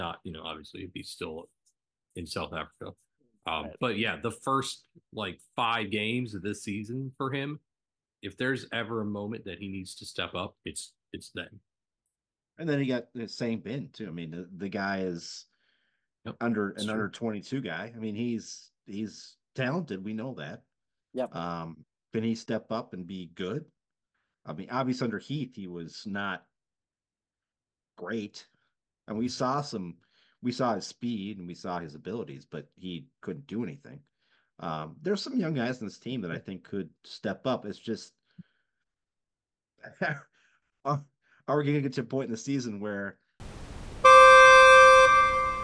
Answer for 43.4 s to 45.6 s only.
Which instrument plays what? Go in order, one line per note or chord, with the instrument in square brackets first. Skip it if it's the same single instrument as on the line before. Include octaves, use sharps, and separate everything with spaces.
[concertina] C5 D6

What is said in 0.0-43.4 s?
not, you know, obviously if he's still in South Africa. Um, Right. But yeah, the first like five games of this season for him, if there's ever a moment that he needs to step up, it's it's then. And then he got the same bin too. I mean, the, the guy is Yep, under that's an true. under 22 guy. I mean, he's he's talented. We know that. Yep. Um, can he step up and be good? I mean, obviously under Heath, he was not great. And we saw some, we saw his speed and we saw his abilities, but he couldn't do anything. Um, there's some young guys in this team that I think could step up. It's just, are, are we going to get to a point in the season where